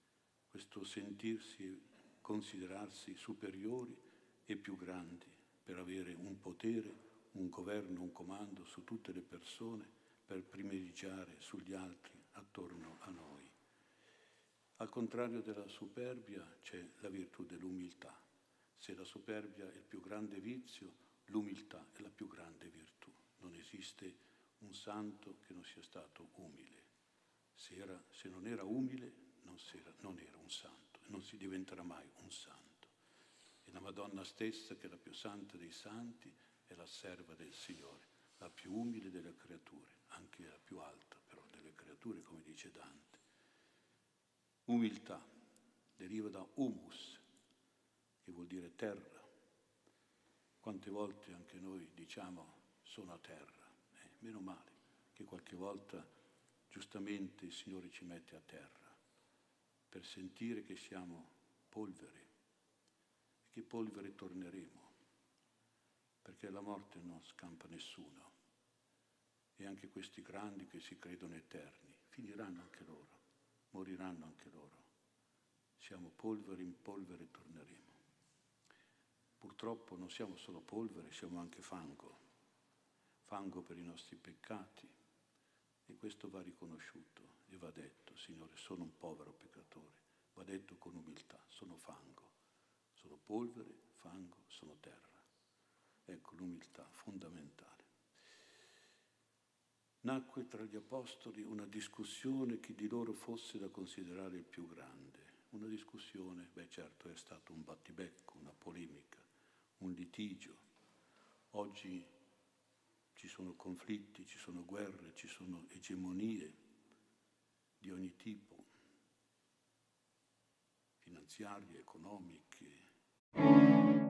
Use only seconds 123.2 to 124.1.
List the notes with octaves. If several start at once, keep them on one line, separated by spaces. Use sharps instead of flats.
D3 E3 A3 C#4 D4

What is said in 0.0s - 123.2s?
Questo sentirsi, considerarsi superiori e più grandi per avere un potere, un governo, un comando su tutte le persone, per primeggiare sugli altri attorno a noi. Al contrario della superbia c'è la virtù dell'umiltà. Se la superbia è il più grande vizio, l'umiltà è la più grande virtù. Non esiste un santo che non sia stato umile. Se, era, se non era umile, non, era, non era un santo non si diventerà mai un santo. E la Madonna stessa, che è la più santa dei santi, è la serva del Signore, la più umile delle creature, anche la più alta però delle creature, come dice Dante. Umiltà deriva da humus, che vuol dire terra. Quante volte anche noi diciamo sono a terra, eh, meno male che qualche volta giustamente il Signore ci mette a terra per sentire che siamo polvere e che polvere torneremo, perché la morte non scampa nessuno e anche questi grandi che si credono eterni finiranno anche loro moriranno anche loro. Siamo polvere in polvere torneremo. Purtroppo non siamo solo polvere, siamo anche fango, fango per i nostri peccati e questo va riconosciuto e va detto, Signore, sono un povero peccatore, va detto con umiltà, sono fango, sono polvere, fango, sono terra. Ecco l'umiltà fondamentale. Nacque tra gli apostoli una discussione chi di loro fosse da considerare il più grande. Una discussione, beh certo è stato un battibecco, una polemica, un litigio. Oggi ci sono conflitti, ci sono guerre, ci sono egemonie di ogni tipo, finanziarie, economiche,